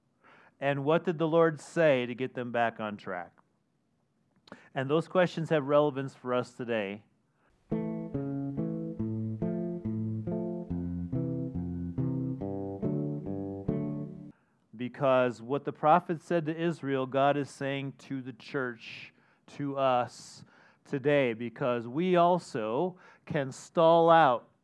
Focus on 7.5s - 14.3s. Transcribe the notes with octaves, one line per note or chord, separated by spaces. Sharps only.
E3 A3
C#3
E3 A3
A2
F3 A3
A2
F3 A3
F2
C3 E3
F2
C3 E3
G2
D3 F#3 A3
G2
D3 F#3 A3